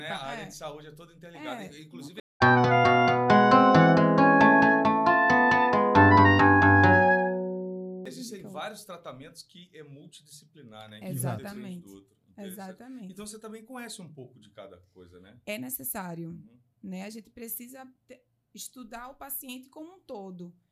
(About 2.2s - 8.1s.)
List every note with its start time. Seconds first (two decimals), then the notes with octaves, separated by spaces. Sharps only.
2.41 B2 G5
2.56 F#5
2.64 B3
2.70 F5
2.85 B2
3.08 B3
3.30 G#3 F#5
3.51 C4
3.74 E3
3.97 G#3
4.18 C#4 G#5
4.41 A3
4.62 A3
4.85 A3
5.06 F4 A5
5.30 B3
5.51 B3
5.73 G#3
5.95 G2 A5
6.11 B5
6.17 G2
6.25 A#5
6.39 G2 G#5
6.62 G2
6.83 F#3